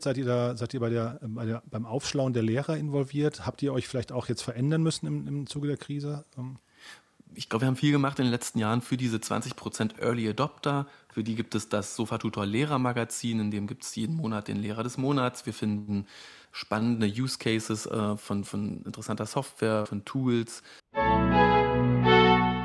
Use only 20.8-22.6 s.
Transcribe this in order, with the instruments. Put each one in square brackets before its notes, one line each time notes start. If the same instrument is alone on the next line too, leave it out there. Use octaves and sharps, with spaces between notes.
[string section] C#2 B2 F#3 A3 E4 A4 C#5
G#4 B4
B1 B2 F#3
F#4 A4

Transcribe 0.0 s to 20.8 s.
Seid ihr da, seid ihr bei der, bei der, beim Aufschlauen der Lehrer involviert? Habt ihr euch vielleicht auch jetzt verändern müssen im, im Zuge der Krise? Ähm ich glaube, wir haben viel gemacht in den letzten Jahren für diese 20% Early Adopter. Für die gibt es das Sofatutor Lehrermagazin, in dem gibt es jeden Monat den Lehrer des Monats. Wir finden spannende Use Cases äh, von, von interessanter Software, von Tools